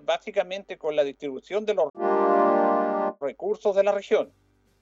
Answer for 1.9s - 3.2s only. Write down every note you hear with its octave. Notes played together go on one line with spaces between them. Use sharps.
G3 G#3 A#3 D4 F4 G4